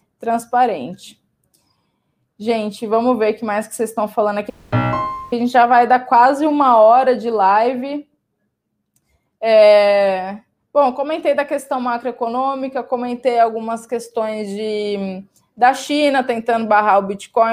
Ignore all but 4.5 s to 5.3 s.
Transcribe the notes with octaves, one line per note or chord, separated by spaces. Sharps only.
B1
C6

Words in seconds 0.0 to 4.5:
transparente. Gente, vamos ver o que mais que vocês estão falando aqui.